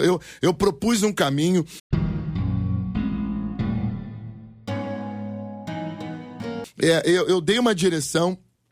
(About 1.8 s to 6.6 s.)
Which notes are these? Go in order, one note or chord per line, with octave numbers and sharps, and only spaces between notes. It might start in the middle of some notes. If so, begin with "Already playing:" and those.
G1 D#3 F3 G#3
A#1 F#2
A1 G#3 C4
D#1 A2 G3
G#2 B3 C#4
E3 D#4
B3
A#3 C#4 A#4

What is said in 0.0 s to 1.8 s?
Eu, eu propus um caminho,